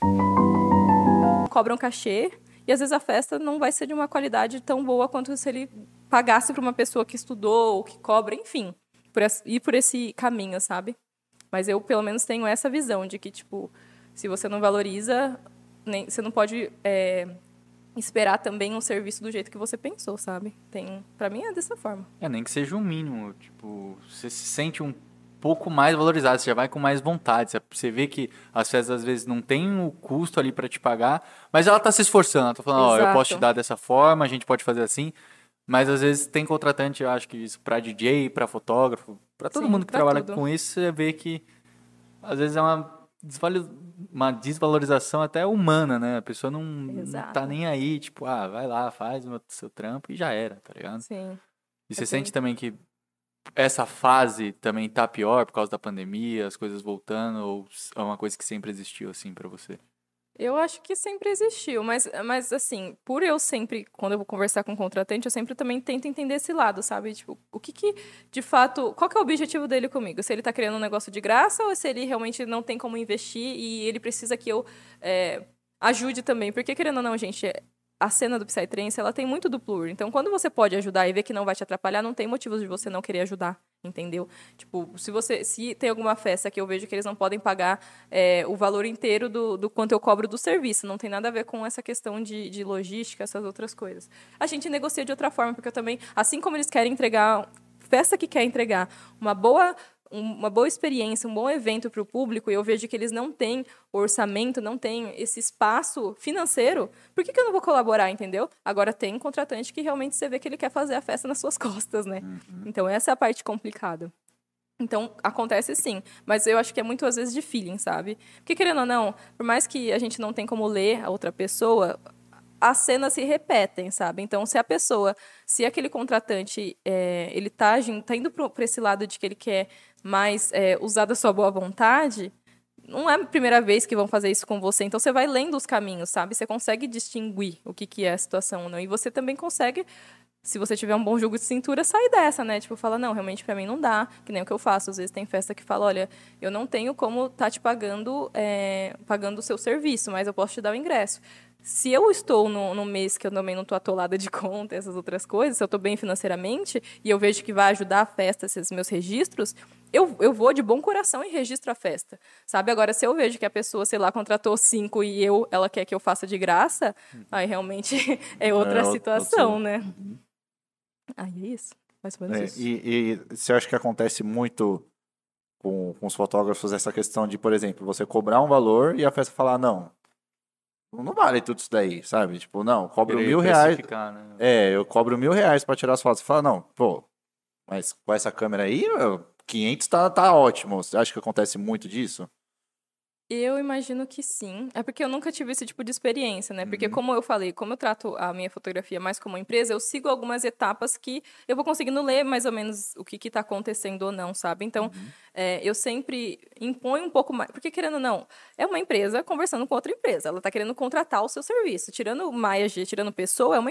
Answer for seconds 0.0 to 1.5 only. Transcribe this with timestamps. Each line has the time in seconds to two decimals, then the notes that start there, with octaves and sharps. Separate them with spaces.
0.02 G2 A#5
0.19 B5
0.37 E3 G3 B3 C6
0.55 B5
0.71 G2 A#5
0.89 A5
1.06 E3 G3 B3 G#5
1.23 F5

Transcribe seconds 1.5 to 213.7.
cobram cachê, e às vezes a festa não vai ser de uma qualidade tão boa quanto se ele pagasse para uma pessoa que estudou, ou que cobra, enfim, por ir por esse caminho, sabe? Mas eu, pelo menos, tenho essa visão de que, tipo, se você não valoriza, nem, você não pode é, esperar também um serviço do jeito que você pensou, sabe? Tem, para mim é dessa forma. É, nem que seja o mínimo. Tipo, você se sente um pouco mais valorizado, você já vai com mais vontade. Você- vê que as festas às vezes não tem o custo ali pra te pagar, mas ela tá se esforçando. Ela tá falando, ó, eu Exato. posso te dar dessa forma, a gente pode fazer assim. Mas às vezes tem contratante, eu acho que isso pra DJ, pra fotógrafo, pra todo Sim, mundo que trabalha tudo. com isso, você vê que às vezes é uma, uma desvalorização até humana, né? A pessoa não, não tá nem aí, tipo, ah, vai lá, faz o seu trampo e já era, tá ligado? Sim. E você Eu sente também que essa fase também tá pior por causa da pandemia, as coisas voltando, ou é uma coisa que sempre existiu assim pra você? Eu acho que sempre existiu, mas, mas assim, por eu sempre, quando eu vou conversar com o contratante, eu sempre também tento entender esse lado, sabe? Tipo, o que que, de fato, qual que é o objetivo dele comigo? Se ele tá querendo um negócio de graça ou se ele realmente não tem como investir e ele precisa que eu é, ajude também? Porque, querendo ou não, gente, a cena do Psytrance, ela tem muito do plur. Então, quando você pode ajudar e ver que não vai te atrapalhar, não tem motivos de você não querer ajudar, entendeu? Tipo, se você se tem alguma festa que eu vejo que eles não podem pagar é, o valor inteiro do, do quanto eu cobro do serviço, não tem nada a ver com essa questão de, de logística, essas outras coisas. A gente negocia de outra forma, porque eu também, assim como eles querem entregar, festa que quer entregar uma boa uma boa experiência, um bom evento para o público, e eu vejo que eles não têm orçamento, não têm esse espaço financeiro, por que, que eu não vou colaborar, entendeu? Agora tem contratante que realmente você vê que ele quer fazer a festa nas suas costas, né? Então essa é a parte complicada. Então, acontece sim, mas eu acho que é muito às vezes de feeling, sabe? Porque querendo ou não, por mais que a gente não tem como ler a outra pessoa, as cenas se repetem, sabe? Então, se a pessoa, se aquele contratante, é, ele tá, tá indo para esse lado de que ele quer mais é, usar da sua boa vontade, não é a primeira vez que vão fazer isso com você. Então, você vai lendo os caminhos, sabe? Você consegue distinguir o que, que é a situação ou não. E você também consegue se você tiver um bom jogo de cintura, sair dessa, né? Tipo, fala, não, realmente pra mim não dá, que nem o que eu faço. Às vezes tem festa que fala, olha, eu não tenho como tá te pagando, é, pagando o seu serviço, mas eu posso te dar o ingresso. Se eu estou no, no mês que eu também não estou atolada de conta, essas outras coisas, se eu estou bem financeiramente e eu vejo que vai ajudar a festa, esses meus registros, eu, eu vou de bom coração e registro a festa, sabe? Agora, se eu vejo que a pessoa, sei lá, contratou cinco e eu, ela quer que eu faça de graça, aí realmente é outra É, situação, outro- né? Aí é isso. Mais ou menos É, isso. e, e você acha que acontece muito com, com os fotógrafos essa questão de, por exemplo, você cobrar um valor e a festa falar, não, não vale tudo isso daí, sabe? Tipo, não, cobro mil reais. Né? É, eu cobro mil reais pra tirar as fotos. Você fala, não, pô, mas com essa câmera aí, meu, 500 tá, tá ótimo. Você acha que acontece muito disso? Eu imagino que sim. É porque eu nunca tive esse tipo de experiência, né? Uhum. Porque, como eu falei, como eu trato a minha fotografia mais como empresa, eu sigo algumas etapas que eu vou conseguindo ler mais ou menos o que está acontecendo ou não, sabe? Então, Uhum. É, eu sempre imponho um pouco mais. Porque, querendo ou não, é uma empresa conversando com outra empresa. Ela está querendo contratar o seu serviço. Tirando Maia G, tirando pessoa, é uma